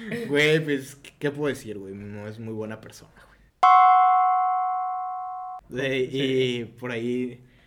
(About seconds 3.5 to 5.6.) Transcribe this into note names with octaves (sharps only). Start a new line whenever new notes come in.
F#5 C6 C#6 E6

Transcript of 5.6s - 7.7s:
De- Y por ahí,